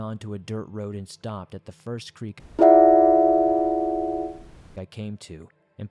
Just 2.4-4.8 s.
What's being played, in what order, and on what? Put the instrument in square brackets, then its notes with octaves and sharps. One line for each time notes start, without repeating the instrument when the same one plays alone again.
[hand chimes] E4 F4 G#4 D5 E5 F#5